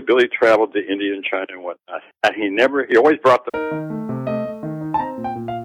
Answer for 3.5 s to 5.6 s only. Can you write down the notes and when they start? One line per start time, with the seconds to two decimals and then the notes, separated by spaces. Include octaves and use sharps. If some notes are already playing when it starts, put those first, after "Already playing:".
3.54 D#4 A#4
3.71 D#3
3.90 A3
4.09 C3
4.27 A3 D#5
4.45 A3
4.63 D#3
4.81 D#4
4.94 A5
4.99 C4 A#5
5.18 A#2
5.24 G5
5.35 A#2
5.48 F5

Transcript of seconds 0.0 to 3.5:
Billy traveled to India and China and whatnot, and he never, he always brought the